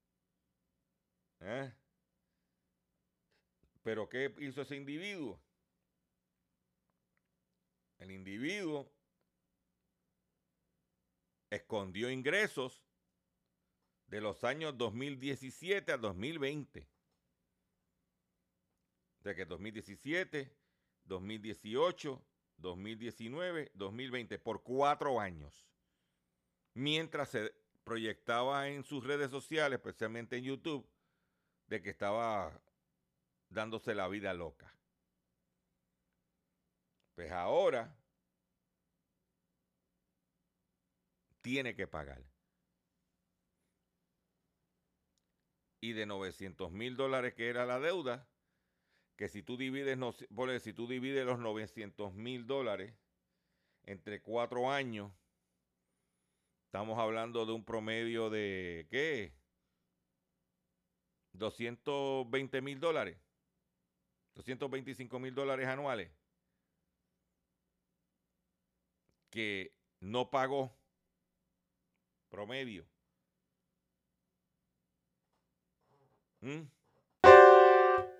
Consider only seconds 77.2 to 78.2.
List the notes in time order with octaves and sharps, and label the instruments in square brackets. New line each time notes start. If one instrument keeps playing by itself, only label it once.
[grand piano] F#4 G4 C5 D5